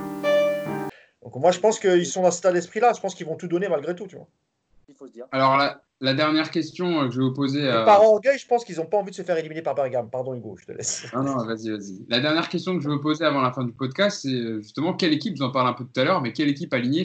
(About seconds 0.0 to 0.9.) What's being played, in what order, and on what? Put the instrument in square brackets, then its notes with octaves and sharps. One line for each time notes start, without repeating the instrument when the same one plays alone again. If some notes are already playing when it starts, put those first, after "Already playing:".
Already playing: [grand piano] D#3 G3 D4
[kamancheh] D5
[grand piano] D3 G#3 D#4 G4